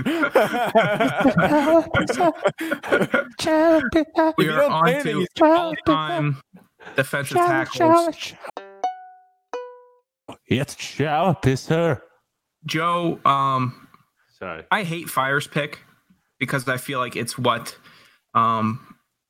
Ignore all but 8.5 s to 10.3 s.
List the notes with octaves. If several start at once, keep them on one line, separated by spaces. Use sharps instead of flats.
G3
F#5
B4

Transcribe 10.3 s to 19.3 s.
It's shower pisser. Joe, um, Sorry. I hate Fire's pick because I feel like it's what um,